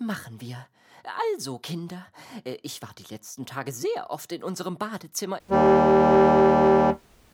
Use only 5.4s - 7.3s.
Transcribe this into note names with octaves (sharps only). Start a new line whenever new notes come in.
D#2 G3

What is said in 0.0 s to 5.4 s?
machen wir. Also, Kinder, äh, ich war die letzten Tage sehr oft in unserem Badezimmer